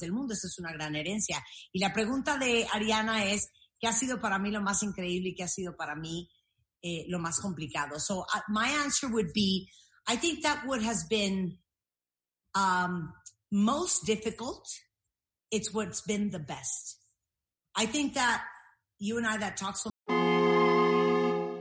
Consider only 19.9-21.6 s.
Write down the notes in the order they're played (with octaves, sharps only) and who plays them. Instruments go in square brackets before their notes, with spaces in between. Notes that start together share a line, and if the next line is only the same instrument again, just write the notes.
[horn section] F3 G#4 [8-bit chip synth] B3 [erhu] C6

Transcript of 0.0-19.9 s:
del mundo, esa es una gran herencia. Y la pregunta de Ariana es, ¿qué ha sido para mí lo más increíble y qué ha sido para mí eh, lo más complicado? So uh, my answer would be, I think that what has been um, most difficult, it's what's been the best. I think that you and I that talk so